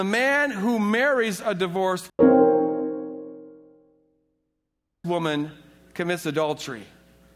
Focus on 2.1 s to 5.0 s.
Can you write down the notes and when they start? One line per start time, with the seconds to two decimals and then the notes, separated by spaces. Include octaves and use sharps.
2.19 C4 D#4 A#4 C#5